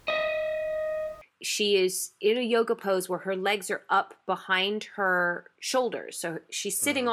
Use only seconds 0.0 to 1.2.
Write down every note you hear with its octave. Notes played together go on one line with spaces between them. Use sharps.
D#5 E5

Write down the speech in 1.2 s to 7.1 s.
she is in a yoga pose where her legs are up behind her shoulders. So she's sitting mm-hmm.